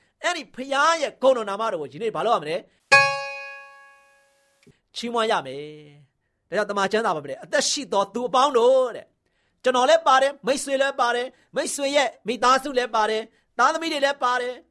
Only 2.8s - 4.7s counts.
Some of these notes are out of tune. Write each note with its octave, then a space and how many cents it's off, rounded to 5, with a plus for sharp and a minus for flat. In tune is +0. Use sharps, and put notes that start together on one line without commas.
C#5 +0 G#5 +0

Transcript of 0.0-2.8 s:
အဲ့ဒီဖရာရဲ့ဂုဏ်တော်နာမတော်ကိုဒီနေ့ဘာလို့ရမလဲ